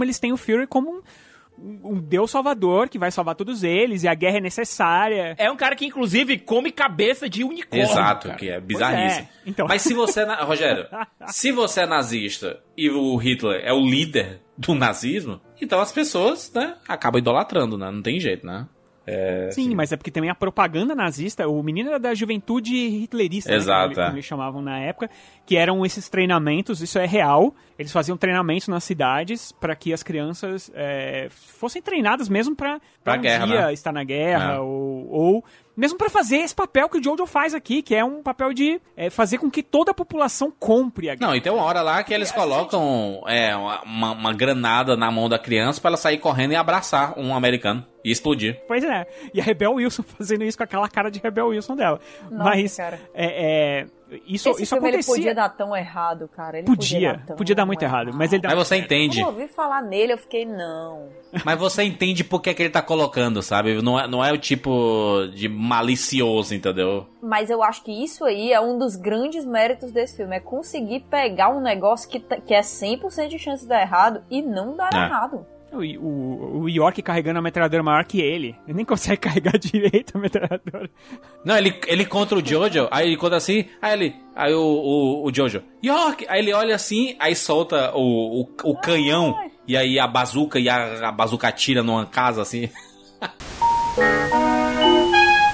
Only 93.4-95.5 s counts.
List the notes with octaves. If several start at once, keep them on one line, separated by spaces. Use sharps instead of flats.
A#5
D3 A3 G#4 B4 A#6
B3 D#4 A#5
F4 A5 F#7
G#5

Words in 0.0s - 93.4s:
eles têm o Führer como um, um deus salvador que vai salvar todos eles e a guerra é necessária. É um cara que, inclusive, come cabeça de unicórnio. Exato, cara. que é Pois bizarrice. é, então. Mas se você é. na- Rogério, se você é nazista e o Hitler é o líder do nazismo, então as pessoas, né, acabam idolatrando, né? Não tem jeito, né? É, Sim, mas é porque também a propaganda nazista, o menino era da juventude hitlerista, né, Exato, como, ele- é. como eles chamavam na época, que eram esses treinamentos, isso é real, eles faziam treinamentos nas cidades para que as crianças é, fossem treinadas mesmo para Pra um guerra, dia né? estar na guerra, É. ou, ou mesmo para fazer esse papel que o Jojo faz aqui, que é um papel de é, fazer com que toda a população compre a guerra. Não, e tem uma hora lá que eles colocam é, uma, uma- granada na mão da criança pra ela sair correndo e abraçar um americano e explodir. Pois é. E a Rebel Wilson fazendo isso com aquela cara de Rebel Wilson dela. Nossa, Mas cara. é, é, isso, Esse isso filme ele acontecia. podia dar tão errado, cara. Ele Podia, podia, dar podia, dar muito errado. Mas ele dá Mas você entende. Quando eu ouvi falar nele, eu fiquei, não. Mas você entende por que, que ele tá colocando, sabe? Não é, não é o tipo de malicioso, entendeu? Mas eu acho que isso aí é um dos grandes méritos desse filme. É conseguir pegar um negócio que, tá- que é 100% de chance de dar errado e não dar É. errado. O, o, o York carregando a metralhadora maior que ele. Ele nem consegue carregar direito a metralhadora. Não, ele, ele contra o Jojo, aí ele contra assim, aí ele. Aí o, o, o Jojo, York! Aí ele olha assim, aí solta o, o, o canhão, e aí a bazuca e a, a bazuca atira numa casa assim.